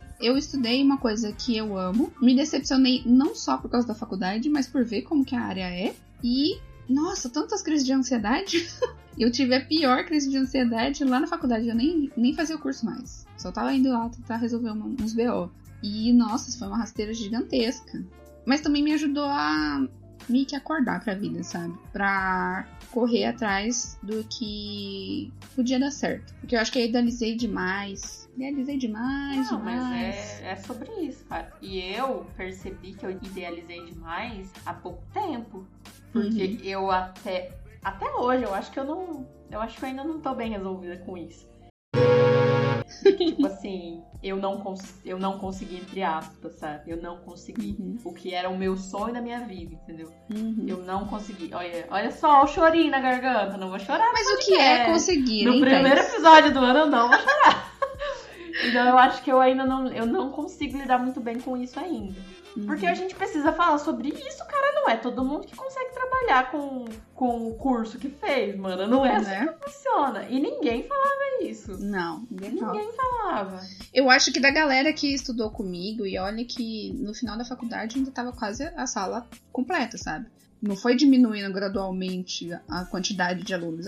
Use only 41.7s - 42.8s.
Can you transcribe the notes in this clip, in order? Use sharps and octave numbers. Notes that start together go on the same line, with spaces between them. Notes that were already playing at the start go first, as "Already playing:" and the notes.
A#2 C#3 C#4 B4